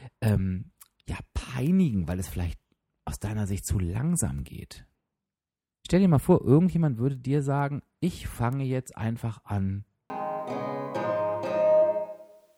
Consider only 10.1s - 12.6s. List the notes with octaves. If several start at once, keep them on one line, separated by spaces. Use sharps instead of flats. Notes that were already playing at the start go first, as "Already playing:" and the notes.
Already playing: F2 D#3 G#3
C#3 G#3 B3
G#2 F3 G#3 D#4
G#2 F3 G#3 D#4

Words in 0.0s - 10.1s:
ähm, ja peinigen, weil es vielleicht aus deiner Sicht zu langsam geht. Stell dir mal vor, irgendjemand würde dir sagen, ich fange jetzt einfach an,